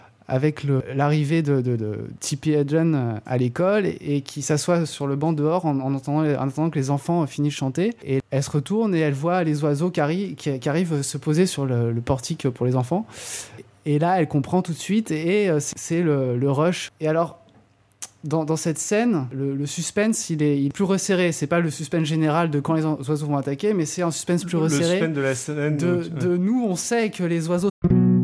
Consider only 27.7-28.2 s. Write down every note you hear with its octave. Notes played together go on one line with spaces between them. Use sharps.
F3
B2 F#3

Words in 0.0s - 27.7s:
avec l'arrivée de, de, de. Hedren euh, à l'école et, qui s'assoit sur le banc dehors en, en entendant, en attendant que les enfants euh, finissent de chanter. Et elle se retourne et elle voit les oiseaux qui, arri- qui, qui arrivent se poser sur le, portique pour les enfants. Et là, elle comprend tout de suite et euh, c'est le, le rush. Et alors, dans, dans cette scène, le, le suspense, il est, il est plus resserré. C'est pas le suspense général de quand les oiseaux vont attaquer, mais c'est un suspense plus le resserré suspense de la scène de, de nous, on sait que les oiseaux